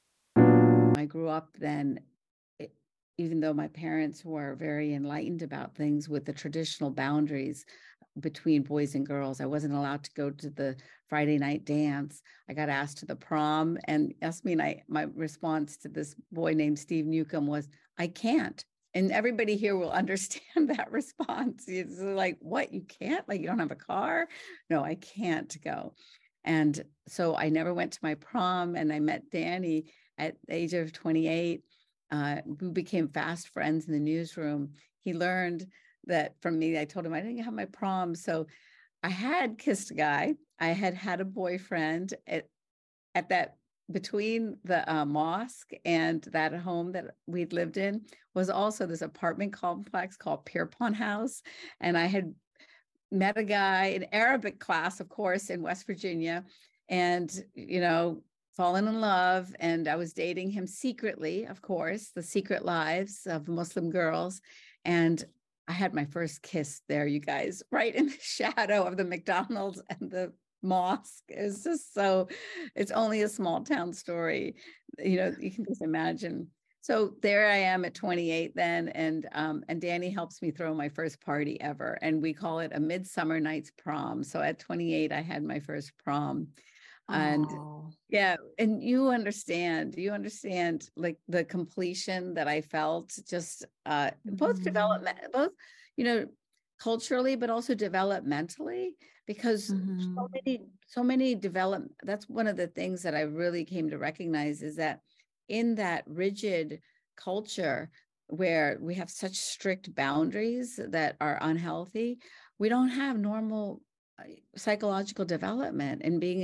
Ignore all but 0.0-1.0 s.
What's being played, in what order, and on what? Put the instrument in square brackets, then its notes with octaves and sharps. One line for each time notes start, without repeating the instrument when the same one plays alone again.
[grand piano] A#2 F#3 B3 D4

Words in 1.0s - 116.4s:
I grew up then even though my parents were very enlightened about things with the traditional boundaries between boys and girls, I wasn't allowed to go to the Friday night dance. I got asked to the prom, and Yasmin, I my response to this boy named Steve Newcomb was, "I can't." And everybody here will understand that response. It's like, "What? You can't? Like you don't have a car?" No, I can't go. And so I never went to my prom, and I met Danny at the age of 28 uh, we became fast friends in the newsroom. He learned that from me. I told him I didn't have my prom. So I had kissed a guy. I had had a boyfriend at, at that between the uh, mosque and that home that we'd lived in was also this apartment complex called Pierpont House. And I had met a guy in Arabic class, of course, in West Virginia. And, you know, fallen in love and I was dating him secretly, of course, the secret lives of Muslim girls. And I had my first kiss there, you guys, right in the shadow of the McDonald's and the mosque. It's just so, it's only a small town story. You know, you can just imagine. So there I am at 28 then, and um, and Danny helps me throw my first party ever, and we call it a midsummer night's prom. So at 28, I had my first prom, and oh. yeah and you understand you understand like the completion that i felt just uh mm-hmm. both development both you know culturally but also developmentally because mm-hmm. so many so many develop that's one of the things that i really came to recognize is that in that rigid culture where we have such strict boundaries that are unhealthy we don't have normal psychological development and being